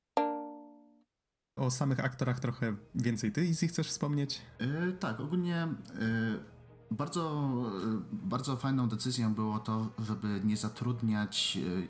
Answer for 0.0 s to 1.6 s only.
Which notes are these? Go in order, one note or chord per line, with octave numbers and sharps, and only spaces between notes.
A#3 D4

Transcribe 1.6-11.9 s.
o samych aktorach trochę więcej ty, Izzy, chcesz wspomnieć? Yy, tak, ogólnie... Yy bardzo, bardzo fajną decyzją było to, żeby nie zatrudniać